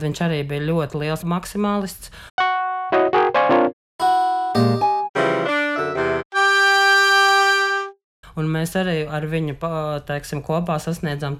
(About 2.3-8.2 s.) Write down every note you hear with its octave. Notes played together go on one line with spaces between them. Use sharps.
F#5 C#6
E4 F#4 C#5 D#5
F#4 G#4 A#4 G5
C5 D5 F5 G#5 C#6
C4 D4 F4 A#4 C#5
E4 F#4
A#2 G#3 G4 D#5
G#5
C#3 E3 F3 G3
D4
F#2 D3 E5
E2 C3
G4 G5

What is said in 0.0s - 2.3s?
viņš arī bija ļoti liels maksimālists.